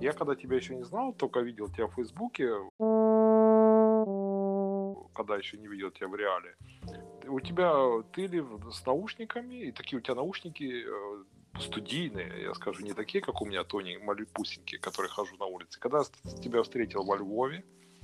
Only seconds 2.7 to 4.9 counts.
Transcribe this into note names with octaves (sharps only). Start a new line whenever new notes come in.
A3
G3